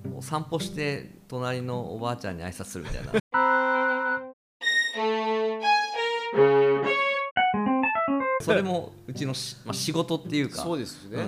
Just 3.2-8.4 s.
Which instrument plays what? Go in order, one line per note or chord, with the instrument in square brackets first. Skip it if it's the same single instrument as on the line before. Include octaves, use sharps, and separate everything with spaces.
[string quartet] C4 [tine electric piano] A#5 B5 E6 [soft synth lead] F#6
[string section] A#6
A3
G#5
A#4
C#3
C#5
[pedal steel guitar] F#5
G#3
C4
A5
E5
C#4
C5